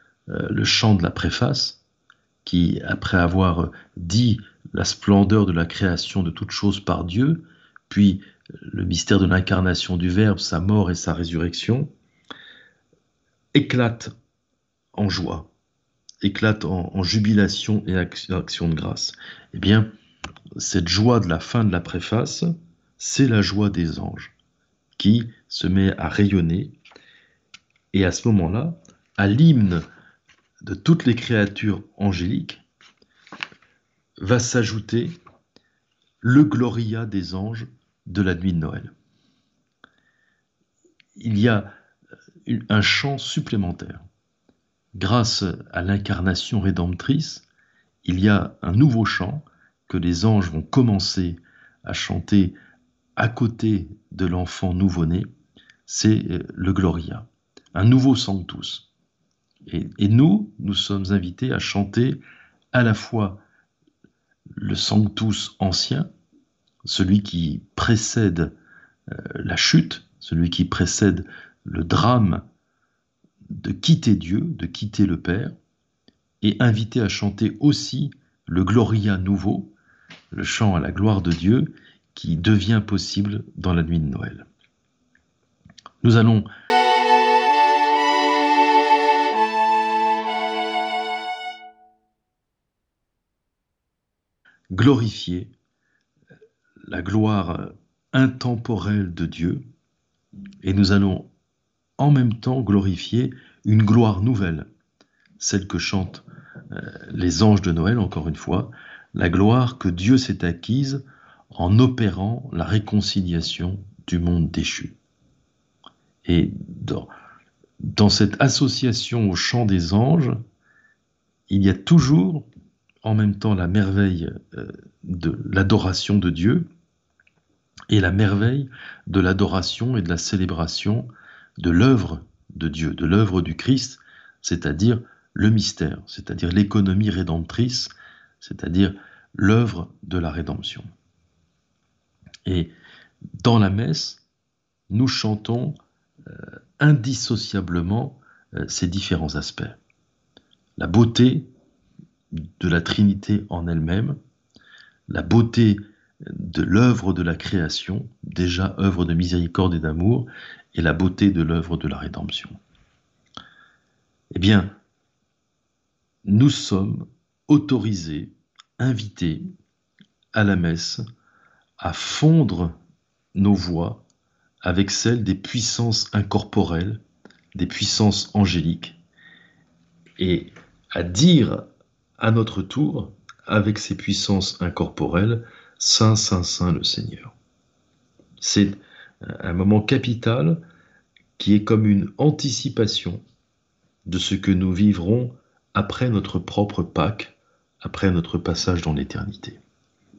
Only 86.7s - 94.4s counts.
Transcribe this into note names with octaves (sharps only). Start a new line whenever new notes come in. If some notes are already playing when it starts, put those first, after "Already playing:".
Already playing: B3 F#4 A4 F#5
A5
D4 F#4 A4
B5
A5
A3 E4 A4 A5
F#5